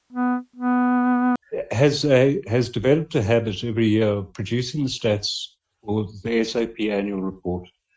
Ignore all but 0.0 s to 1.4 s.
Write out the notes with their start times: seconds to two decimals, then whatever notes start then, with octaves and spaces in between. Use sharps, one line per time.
0.12 B3
0.56 B3